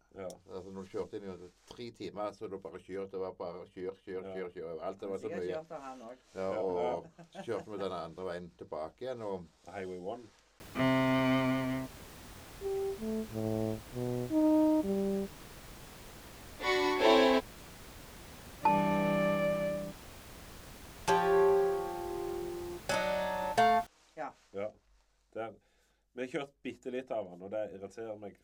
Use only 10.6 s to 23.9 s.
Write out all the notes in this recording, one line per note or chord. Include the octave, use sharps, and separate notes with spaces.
C3
G4
A3
A2
B2
D#4
G3
D4 F#4 B5 C#6
C4 E4 A4 C#5 E5 G#5
G2 E3 D5 A5
F3 G4 C#5
F#3 D4 D#4
A3 F5 A#5